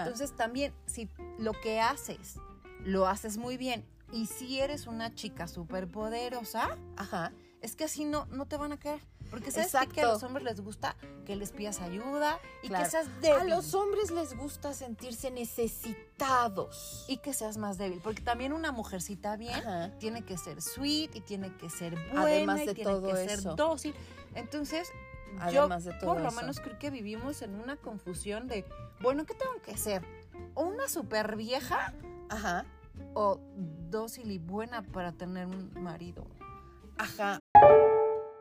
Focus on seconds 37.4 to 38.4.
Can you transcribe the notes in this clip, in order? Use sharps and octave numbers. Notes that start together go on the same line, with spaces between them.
G#5
D5
A4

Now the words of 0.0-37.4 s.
entonces también si lo que haces lo haces muy bien y si eres una chica súper poderosa, Ajá. es que así no, no te van a caer. Porque sabes? Exacto. que a los hombres les gusta que les pidas ayuda y Claro. que seas débil. A los hombres les gusta sentirse necesitados. y que seas más débil. Porque también una mujercita bien Ajá. tiene que ser sweet y tiene que ser buena Además y de tiene todo que ser dócil. Entonces, Además yo de todo por lo eso. menos creo que vivimos en una confusión de, bueno, ¿qué tengo que ser? ¿O una super vieja Ajá. o dócil y buena para tener un marido? Ajá.